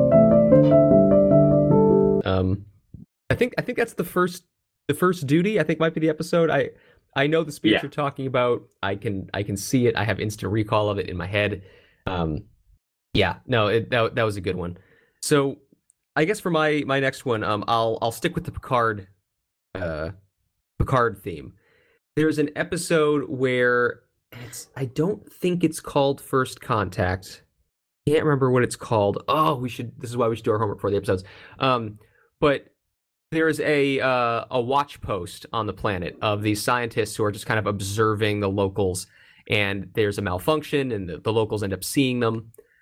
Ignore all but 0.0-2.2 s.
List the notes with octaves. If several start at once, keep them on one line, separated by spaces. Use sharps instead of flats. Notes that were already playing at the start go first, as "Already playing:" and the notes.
Already playing: C3 E3 A3 C5 D5
E3 A3 E5
D5
D3 C5
E5
G3 E5
D5
D3 E5
D5
G3 A4
G4